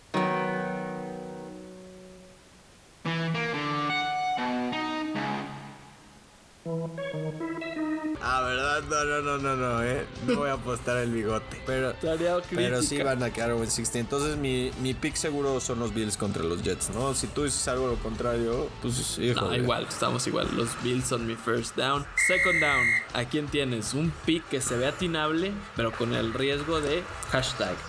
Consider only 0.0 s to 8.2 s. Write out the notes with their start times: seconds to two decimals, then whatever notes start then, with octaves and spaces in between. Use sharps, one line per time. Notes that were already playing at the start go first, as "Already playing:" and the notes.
0.14 D#3 F#3 B3
3.06 E3
3.35 A#3
3.53 D3
3.90 F#5
4.38 B2
4.72 D#4
5.15 C#2
6.66 E3
6.98 C#5
7.14 D#3
7.40 E4
7.61 E5
7.76 D#4